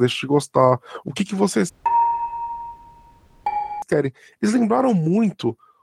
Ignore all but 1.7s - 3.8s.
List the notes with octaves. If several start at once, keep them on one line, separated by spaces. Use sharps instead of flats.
A#5
G#5